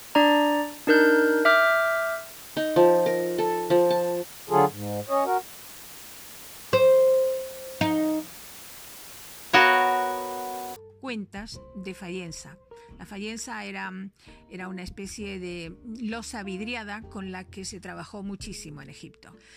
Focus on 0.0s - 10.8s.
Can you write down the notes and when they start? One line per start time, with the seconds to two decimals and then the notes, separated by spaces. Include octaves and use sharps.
0.15 D4 D5 A#5
0.87 D4 D#4 A#4 F#6 G6
1.45 E5 D6 F6 G6
2.57 D#4
2.76 F3
3.06 A#4
3.38 A4
3.70 F3
3.90 A5
4.50 D3 F#3 F4 G#4 A4
4.71 G#2
5.09 C#4 C#5 D#5
5.25 F#4 A#4
6.73 C5
7.81 D#4
9.53 B3 F#4 A#4 C#5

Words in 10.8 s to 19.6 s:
cuentas de fayenza. La fayenza era, era, una especie de losa vidriada con la que se trabajó muchísimo en Egipto.